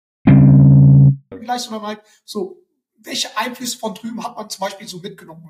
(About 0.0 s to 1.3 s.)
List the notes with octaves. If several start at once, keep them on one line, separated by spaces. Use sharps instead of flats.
C#3 G3 C4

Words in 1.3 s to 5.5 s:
Vergleich, sondern halt so, welche Einflüsse von drüben hat man zum Beispiel so mitgenommen?